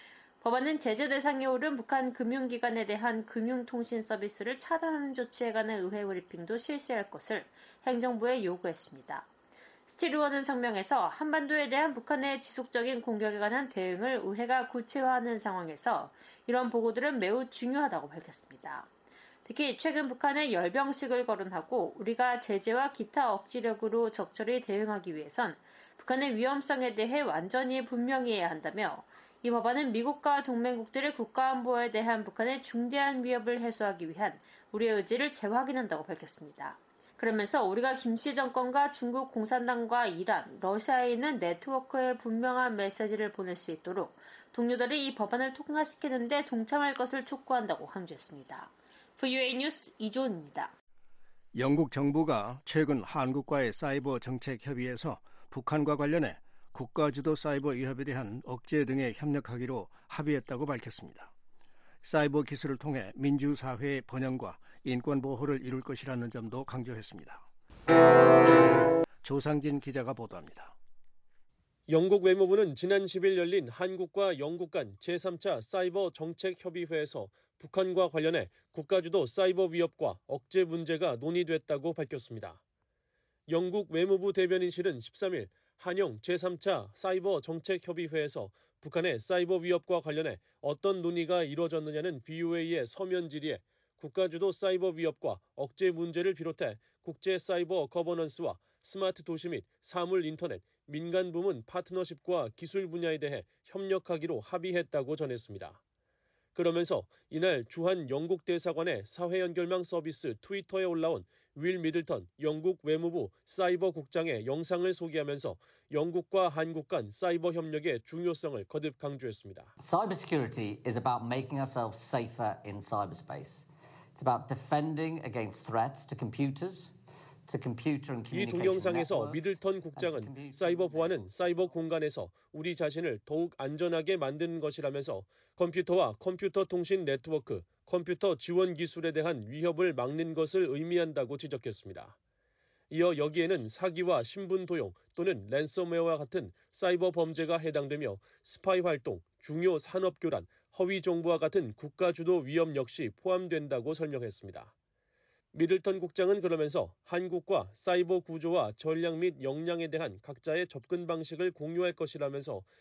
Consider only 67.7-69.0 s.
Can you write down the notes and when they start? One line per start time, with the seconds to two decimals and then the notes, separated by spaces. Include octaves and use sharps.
67.89 C3 E3 A3 B3
68.45 A#2 C#3 E3 F4 A4 B4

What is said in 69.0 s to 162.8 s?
조상진 기자가 보도합니다. 영국 외무부는 지난 10일 열린 한국과 영국 간 제3차 사이버 정책 협의회에서 북한과 관련해 국가주도 사이버 위협과 억제 문제가 논의됐다고 밝혔습니다. 영국 외무부 대변인실은 13일 한영 제3차 사이버 정책협의회에서 북한의 사이버 위협과 관련해 어떤 논의가 이뤄졌느냐는 BOA의 서면 질의에 국가주도 사이버 위협과 억제 문제를 비롯해 국제 사이버 거버넌스와 스마트 도시 및 사물 인터넷, 민간 부문 파트너십과 기술 분야에 대해 협력하기로 합의했다고 전했습니다. 그러면서 이날 주한 영국 대사관의 사회 연결망 서비스 트위터에 올라온 윌 미들턴 영국 외무부 사이버 국장의 영상을 소개하면서 영국과 한국 간 사이버 협력의 중요성을 거듭 강조했습니다. Cybersecurity is about making ourselves safer in cyberspace. It's about defending against threats to computers, 이 동영상에서 미들턴 국장은 사이버 보안은 사이버 공간에서 우리 자신을 더욱 안전하게 만드는 것이라면서 컴퓨터와 컴퓨터 통신 네트워크, 컴퓨터 지원 기술에 대한 위협을 막는 것을 의미한다고 지적했습니다. 이어 여기에는 사기와 신분 도용 또는 랜섬웨어와 같은 사이버 범죄가 해당되며 스파이 활동, 중요 산업 교란, 허위 정보와 같은 국가 주도 위험 역시 포함된다고 설명했습니다. 미들턴 국장은 그러면서 한국과 사이버 구조와 전략 및 역량에 대한 각자의 접근 방식을 공유할 것이라면서